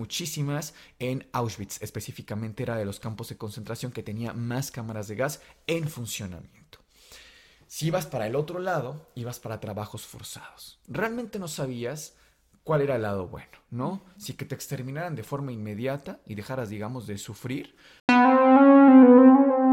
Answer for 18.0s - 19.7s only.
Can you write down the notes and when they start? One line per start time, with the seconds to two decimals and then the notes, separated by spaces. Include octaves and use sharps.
18.09 B3
18.25 C4
18.56 C#4
18.88 C4
19.03 B3
19.18 C4
19.35 C#4
19.50 C4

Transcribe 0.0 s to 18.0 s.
muchísimas en Auschwitz, específicamente era de los campos de concentración que tenía más cámaras de gas en funcionamiento. Si ibas para el otro lado, ibas para trabajos forzados. Realmente no sabías cuál era el lado bueno, ¿no? Si que te exterminaran de forma inmediata y dejaras, digamos, de sufrir,